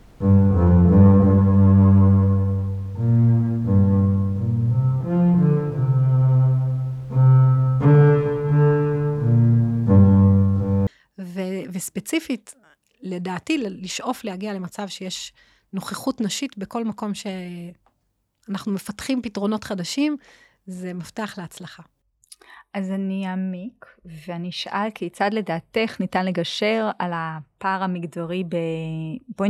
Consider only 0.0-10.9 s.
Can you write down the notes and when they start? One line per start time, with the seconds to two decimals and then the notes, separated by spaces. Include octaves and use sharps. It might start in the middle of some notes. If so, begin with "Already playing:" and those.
0.21 G2
0.55 F2
0.89 G2
1.24 G2
2.96 A#2
3.66 G2
4.35 A#2
4.69 C3
5.04 F3
5.38 D3
5.73 C3
7.11 C3
7.80 D3
8.50 D3
9.19 A#2
9.87 G2
10.57 G2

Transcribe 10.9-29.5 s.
ו- וספציפית, לדעתי, לשאוף להגיע למצב שיש נוכחות נשית בכל מקום שאנחנו מפתחים פתרונות חדשים, זה מפתח להצלחה. אז אני אעמיק ואני אשאל כיצד לדעתך ניתן לגשר על הפער המגדרי ב... בואי